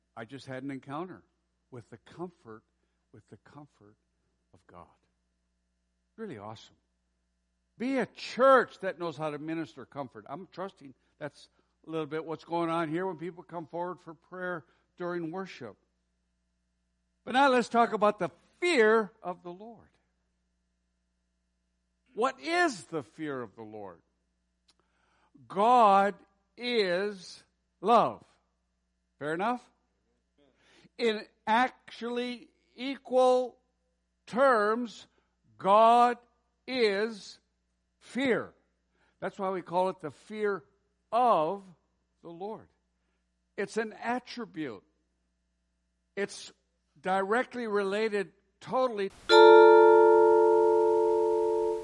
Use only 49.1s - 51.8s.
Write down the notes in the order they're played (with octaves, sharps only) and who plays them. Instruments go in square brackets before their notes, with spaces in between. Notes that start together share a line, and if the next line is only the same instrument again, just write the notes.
[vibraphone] F4 A4 D5 A5 A#5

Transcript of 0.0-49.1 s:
I just had an encounter with the comfort, with the comfort of God. Really awesome. Be a church that knows how to minister comfort. I'm trusting that's a little bit what's going on here when people come forward for prayer during worship. But now let's talk about the fear of the Lord. What is the fear of the Lord? God is love. Fair enough? In actually equal terms, God is fear. That's why we call it the fear of the Lord. It's an attribute. It's directly related totally